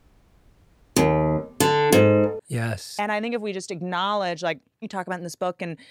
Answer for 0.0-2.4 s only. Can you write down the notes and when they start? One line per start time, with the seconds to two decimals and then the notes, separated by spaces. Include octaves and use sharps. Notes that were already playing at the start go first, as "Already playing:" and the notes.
0.96 D#2
1.60 D3
1.92 G#2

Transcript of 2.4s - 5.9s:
Yes. And I think if we just acknowledge, like you talk about in this book and